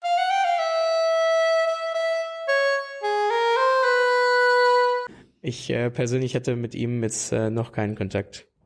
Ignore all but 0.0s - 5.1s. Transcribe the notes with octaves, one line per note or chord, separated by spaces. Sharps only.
F5
F#5
G5
F5
E5
E5
E5
C#5
G#4
A#4
C5
B4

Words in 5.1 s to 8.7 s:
Ich äh, persönlich hatte mit ihm jetzt äh, noch keinen Kontakt.